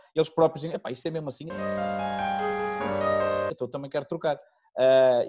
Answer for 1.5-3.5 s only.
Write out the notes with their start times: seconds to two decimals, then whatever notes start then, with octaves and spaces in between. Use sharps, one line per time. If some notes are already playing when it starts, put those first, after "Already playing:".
Already playing: G2 G3 A#3 C5 C#5
1.58 D#5
1.78 F5
1.99 G#5
2.19 G5
2.39 G#4
2.59 G#4
2.80 G2 G3 A#3 C#5
3.01 D#5
3.20 C5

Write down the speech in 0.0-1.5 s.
eles próprios diziam: Epá, isso é mesmo assim,